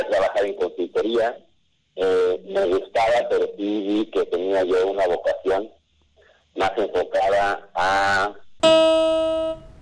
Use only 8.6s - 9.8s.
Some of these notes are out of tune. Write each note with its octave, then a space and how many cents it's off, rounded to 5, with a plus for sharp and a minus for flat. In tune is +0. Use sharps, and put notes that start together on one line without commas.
E4 -45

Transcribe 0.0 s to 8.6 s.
a trabajar en consultoría. Eh, me gustaba, pero sí vi que tenía yo una vocación más enfocada a